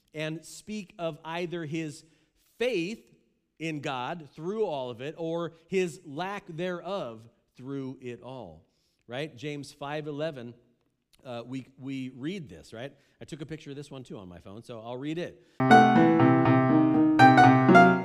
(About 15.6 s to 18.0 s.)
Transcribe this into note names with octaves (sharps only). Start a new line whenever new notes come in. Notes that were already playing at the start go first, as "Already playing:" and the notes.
Already playing: C3
A3 F#5
E3
C3
C3
D#3
D#3
C3 G5
F#5
C3
F#3
F5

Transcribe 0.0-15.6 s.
and speak of either his faith in God through all of it or his lack thereof through it all. Right? James 5:11 uh, we, we read this, right? I took a picture of this one too on my phone, so I'll read it.